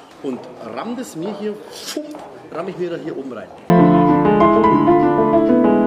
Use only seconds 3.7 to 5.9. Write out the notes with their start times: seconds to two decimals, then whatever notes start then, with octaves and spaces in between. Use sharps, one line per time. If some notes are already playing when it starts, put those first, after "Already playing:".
Already playing: F3 A3 B5
3.79 D3
3.94 F4
4.09 D4
4.25 G#3
4.40 E4 C6
4.56 A3
4.64 B5
4.71 D3
4.87 F4
5.03 D4
5.18 A3
5.33 E4
5.49 B3
5.64 G#3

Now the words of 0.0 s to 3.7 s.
und ramm das mir hier, fump, ramm ich mir da hier oben rein.